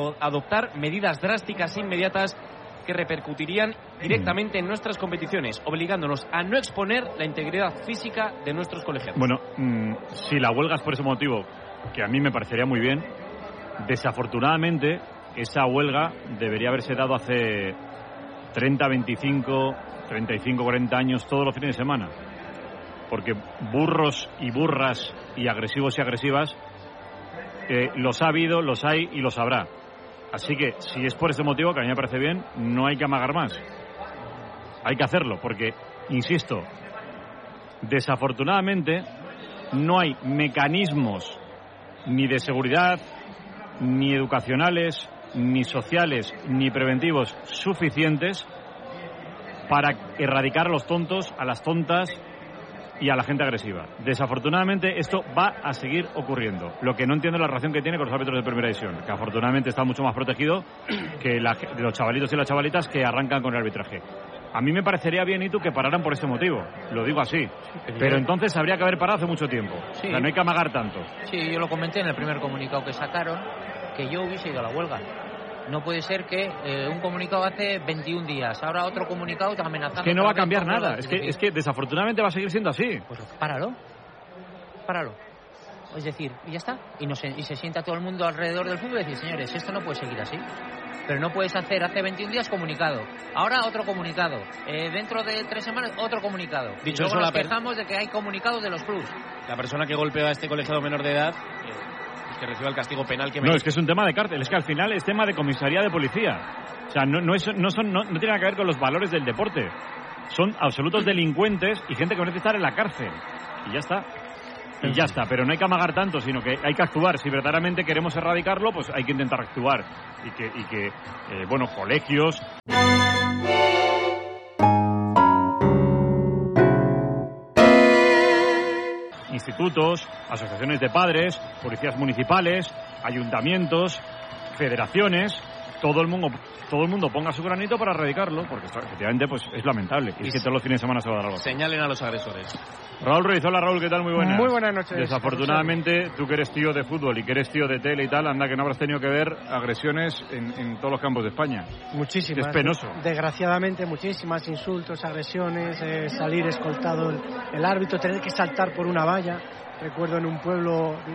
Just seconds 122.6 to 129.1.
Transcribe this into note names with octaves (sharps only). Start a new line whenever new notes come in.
G1 B3 A6 C7
F4 F#4 A4 C5 D5 F#5
G#2 D#4 G#5
F#2 C#4 A#5 B5
C#2 G2 F#3
B1 C#3 E4 F#4 C5
A#3 C4 F4 B4 D#5 E5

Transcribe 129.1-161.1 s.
institutos, asociaciones de padres, policías municipales, ayuntamientos, federaciones, todo el mundo todo el mundo ponga su granito para erradicarlo, porque efectivamente pues es lamentable. Y, es que todos los fines de semana se va a dar algo. Señalen a los agresores. Raúl Ruiz, hola Raúl, ¿qué tal? Muy buenas. Muy buenas noches. Desafortunadamente, tú que eres tío de fútbol y que eres tío de tele y tal, anda que no habrás tenido que ver agresiones en, todos los campos de España. Muchísimas. Es penoso. Desgraciadamente, muchísimas insultos, agresiones, eh, salir escoltado el árbitro, tener que saltar por una valla. Recuerdo en un pueblo,